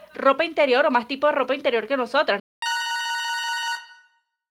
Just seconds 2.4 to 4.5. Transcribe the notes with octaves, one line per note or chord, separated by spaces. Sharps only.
A#5 F#6